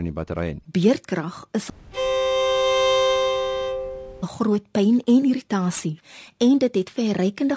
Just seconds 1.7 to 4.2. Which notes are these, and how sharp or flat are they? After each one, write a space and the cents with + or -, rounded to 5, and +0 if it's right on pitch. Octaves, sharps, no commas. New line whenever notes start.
G4 +0 C5 +0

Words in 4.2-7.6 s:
'n groot pyn en irritasie en dit het verrykende